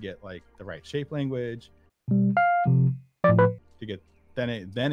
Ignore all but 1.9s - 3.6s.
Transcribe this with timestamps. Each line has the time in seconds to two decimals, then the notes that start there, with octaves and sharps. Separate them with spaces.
2.08 B2 G3
2.37 F5
2.66 C3 F3
3.24 F3 D5
3.29 A2
3.39 B4